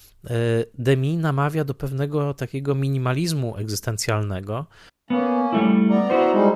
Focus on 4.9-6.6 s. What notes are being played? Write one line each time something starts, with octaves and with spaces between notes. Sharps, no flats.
A#3 B3 C#4
G3 A3 E4
B3 D5 A#5
E4 F#4 C5
G3 G#3 D#4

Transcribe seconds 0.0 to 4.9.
e, Demi namawia do pewnego takiego minimalizmu egzystencjalnego.